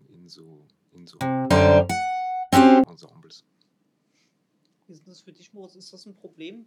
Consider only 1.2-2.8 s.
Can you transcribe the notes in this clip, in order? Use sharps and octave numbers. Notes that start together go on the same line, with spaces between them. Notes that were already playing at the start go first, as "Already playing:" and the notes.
C3
F#2 D3 G3 C5 D5 A#5
F#5
C4 C#4 F#4 G4 C5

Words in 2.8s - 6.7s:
Ensembles. Wie ist das für dich, Moritz? Ist das ein Problem,